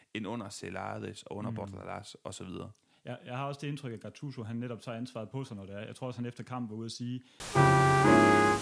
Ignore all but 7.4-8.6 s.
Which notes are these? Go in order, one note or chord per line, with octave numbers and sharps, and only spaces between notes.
F#1 F2 C#3 G4
G#2 F3 A#3 C#4 E4 G#4